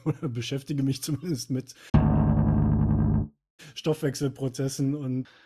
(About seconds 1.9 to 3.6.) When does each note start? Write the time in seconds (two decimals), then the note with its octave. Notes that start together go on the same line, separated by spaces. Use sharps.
1.94 G#1 D2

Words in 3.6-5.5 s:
Stoffwechselprozessen und